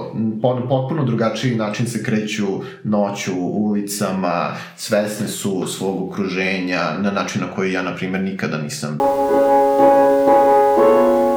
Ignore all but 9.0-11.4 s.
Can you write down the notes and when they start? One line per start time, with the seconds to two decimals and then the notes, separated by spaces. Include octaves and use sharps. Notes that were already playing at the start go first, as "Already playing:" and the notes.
Already playing: C#4 G#4 B4
9.29 C#4 G#4 B4
9.78 C#4 G#4 B4
10.27 C#4 G#4 B4
10.77 B3 F4 A4 C#5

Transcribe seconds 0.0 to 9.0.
po, potpuno drugačiji način se kreću noću ulicama, svesne su svog okruženja na način na koji ja, na primjer, nikada nisam